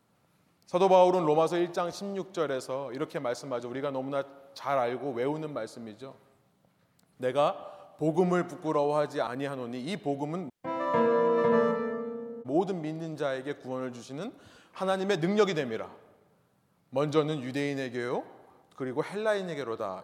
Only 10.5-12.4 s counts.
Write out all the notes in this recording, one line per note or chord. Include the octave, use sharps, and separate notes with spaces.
C4 E4
D5
A#3 E4
D5
E4
D5
A#3
A3 D5